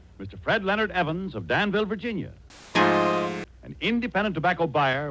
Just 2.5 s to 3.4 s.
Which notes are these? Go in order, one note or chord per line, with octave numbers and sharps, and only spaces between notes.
G#2 F3 A3 D#4 F4 G#4 C5 D#5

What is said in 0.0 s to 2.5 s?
Mr. Fred Leonard Evans of Danville, Virginia,